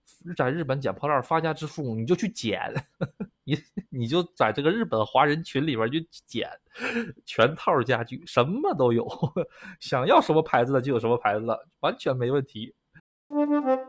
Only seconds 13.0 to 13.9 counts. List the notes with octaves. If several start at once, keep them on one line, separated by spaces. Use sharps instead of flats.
D4
D4
C4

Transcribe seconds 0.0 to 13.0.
在日本捡破烂发家致富，你就去捡，你你就在这个日本华人群里边就捡全套家具，什么都有，想要什么牌子的就有什么牌子的，完全没问题。